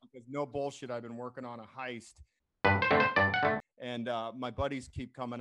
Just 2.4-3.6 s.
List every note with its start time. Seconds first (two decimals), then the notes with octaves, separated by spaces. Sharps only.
2.65 G2 B4
2.82 C5
2.91 D3 A3 C4
3.00 C5
3.16 G2 D5
3.34 F#5
3.43 D3 A3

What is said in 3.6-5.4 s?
and uh, my buddies keep coming